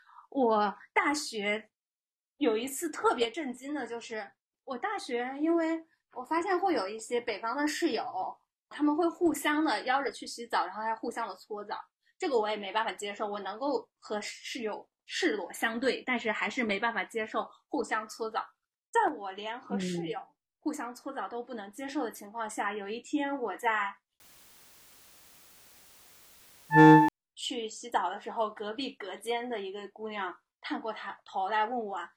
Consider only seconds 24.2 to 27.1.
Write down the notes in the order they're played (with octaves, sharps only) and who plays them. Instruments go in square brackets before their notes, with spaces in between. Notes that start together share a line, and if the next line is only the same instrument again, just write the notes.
[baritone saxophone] D#3 [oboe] A5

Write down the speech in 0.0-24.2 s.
我大学有一次特别震惊的，就是我大学因为。我发现会有一些北方的室友，他们会互相的邀着去洗澡，然后还互相的搓澡。这个我也没办法接受。我能够和室友赤裸相对，但是还是没办法接受互相搓澡。在我连和室友互相搓澡都不能接受的情况下，有一天我在